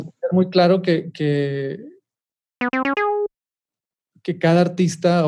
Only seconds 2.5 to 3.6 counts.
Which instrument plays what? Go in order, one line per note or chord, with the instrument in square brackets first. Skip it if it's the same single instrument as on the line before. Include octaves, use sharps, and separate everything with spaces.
[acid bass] B3
C4
C#4
G#4